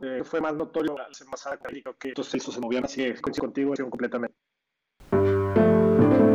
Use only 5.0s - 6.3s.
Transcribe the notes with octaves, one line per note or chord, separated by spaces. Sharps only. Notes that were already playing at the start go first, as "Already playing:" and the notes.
G2 G3
F3 A3
A2 D4
C4
A3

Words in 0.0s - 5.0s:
Eh, fue más notorio la semana pasada que entonces eso se movían así, coincido contigo completamente.